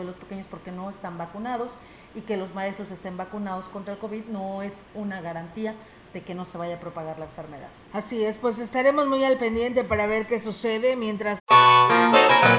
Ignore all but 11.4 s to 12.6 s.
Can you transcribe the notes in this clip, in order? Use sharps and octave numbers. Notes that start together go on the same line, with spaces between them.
B2 B4 A5 C#6
F3 A#3
D#4 F#4 A4 C5 C#5
A#4 C5 G#5 B5
A#2 D#3 F#3 B4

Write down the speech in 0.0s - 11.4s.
de los pequeños porque no están vacunados y que los maestros estén vacunados contra el COVID no es una garantía de que no se vaya a propagar la enfermedad. Así es, pues estaremos muy al pendiente para ver qué sucede mientras